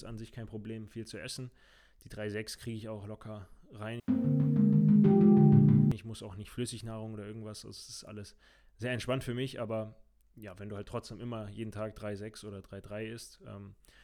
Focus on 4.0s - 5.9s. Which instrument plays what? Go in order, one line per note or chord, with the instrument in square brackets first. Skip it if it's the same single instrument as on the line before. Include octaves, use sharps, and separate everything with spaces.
[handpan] A#3 C4
D3
A#3
G#3
D#3
G#3
F3 G4
G#3
D3
A#2
A#2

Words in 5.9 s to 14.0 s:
Ich muss auch nicht Flüssignahrung oder irgendwas. Also es ist alles sehr entspannt für mich, aber ja, wenn du halt trotzdem immer jeden Tag 3,6 oder 3,3 isst, ähm,